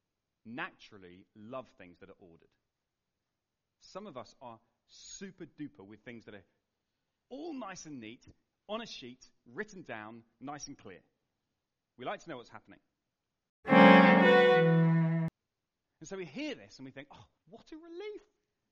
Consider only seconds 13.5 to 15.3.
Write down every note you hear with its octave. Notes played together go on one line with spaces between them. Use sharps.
D3 F#3 G#3 A#3 C4 C#4
F#4 B4
E3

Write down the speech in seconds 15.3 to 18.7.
And so we hear this and we think, oh, what a relief.